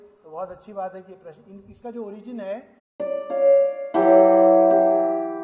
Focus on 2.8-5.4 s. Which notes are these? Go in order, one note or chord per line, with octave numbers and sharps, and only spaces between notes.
D5
C#5 F5
E3 F#3 G4
G4